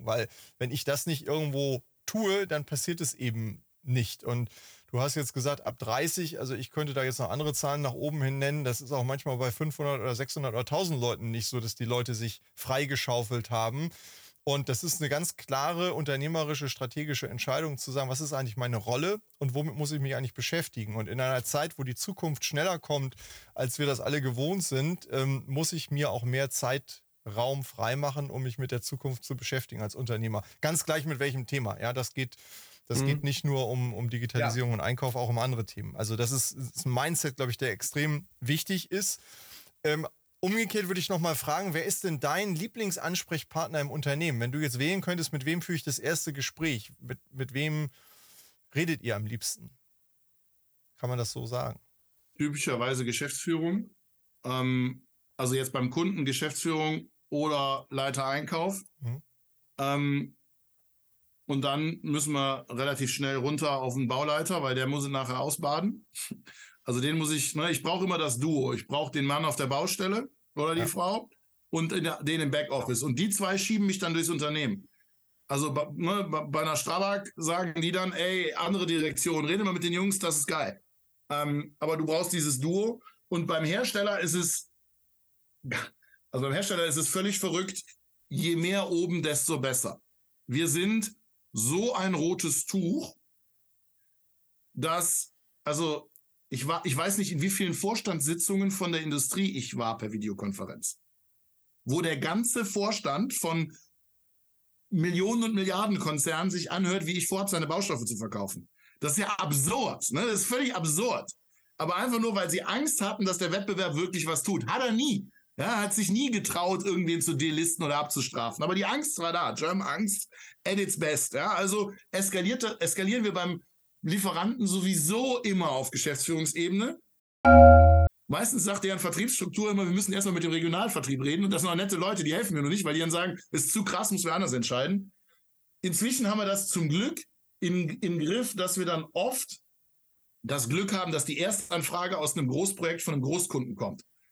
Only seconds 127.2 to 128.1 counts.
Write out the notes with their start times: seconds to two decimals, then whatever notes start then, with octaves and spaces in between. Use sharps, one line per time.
127.45 E2 B3 C#5 F5 F6